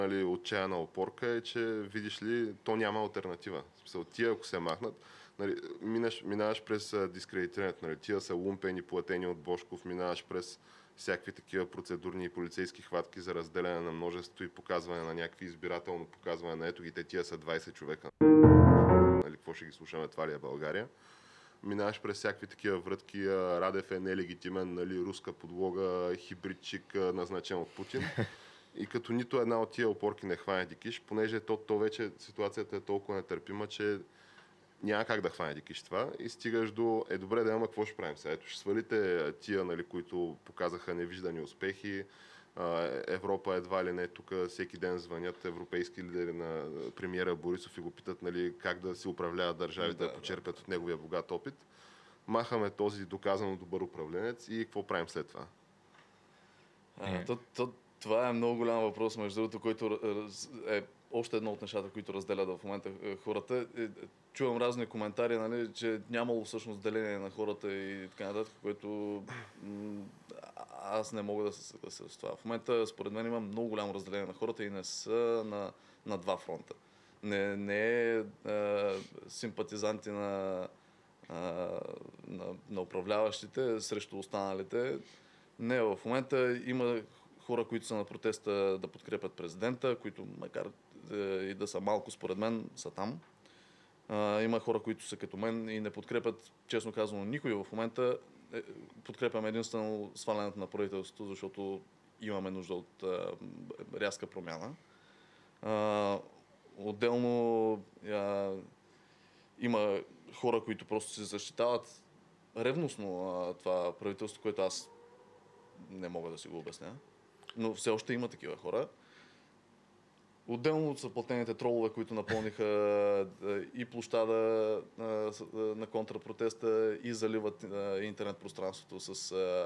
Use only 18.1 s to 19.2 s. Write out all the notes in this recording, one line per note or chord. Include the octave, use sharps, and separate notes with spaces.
D#3
F1
F2
F#3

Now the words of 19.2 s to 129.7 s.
нали, какво ще ги слушаме, това ли е България минаваш през всякакви такива врътки. Радев е нелегитимен, нали, руска подлога, хибридчик, назначен от Путин. И като нито една от тия опорки не хване дикиш, понеже то, то вече ситуацията е толкова нетърпима, че няма как да хване дикиш това и стигаш до, е добре да има какво ще правим сега. Ето ще свалите тия, нали, които показаха невиждани успехи, Европа едва ли не, тук всеки ден звънят европейски лидери на премиера Борисов и го питат нали, как да си управляват държавите, да, да почерпят от неговия богат опит. Махаме този доказано добър управленец и какво правим след това? А, то, то, това е много голям въпрос, между другото, който е още едно от нещата, които разделят в момента е, хората. Е, чувам разни коментари, нали, че нямало всъщност деление на хората и така нататък, което аз не мога да се съглася с това. В момента, според мен, има много голямо разделение на хората и не са на, на два фронта. Не, не е симпатизанти на, а, на, на управляващите срещу останалите. Не, в момента има хора, които са на протеста да подкрепят президента, които макар е, и да са малко според мен, са там. Има хора, които са като мен и не подкрепят, честно казано, никой в момента. Е, подкрепям единствено свалянето на правителството, защото имаме нужда от рязка промяна. Отделно има хора, които просто се защитават ревностно това правителство, което аз не мога да си го обясня но все още има такива хора. Отделно са платените тролове, които напълниха и площада на контрапротеста и заливат интернет пространството с